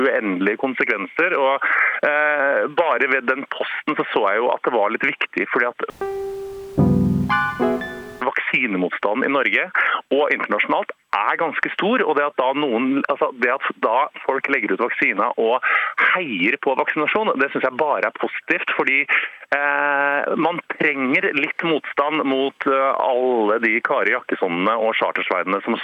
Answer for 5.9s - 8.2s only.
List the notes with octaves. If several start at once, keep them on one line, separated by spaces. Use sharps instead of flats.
G4
D2 G2 C#3 F3 G3 B3
G#5 C6 D6 F#6 A6
B3 F#4 G#4 E5
A6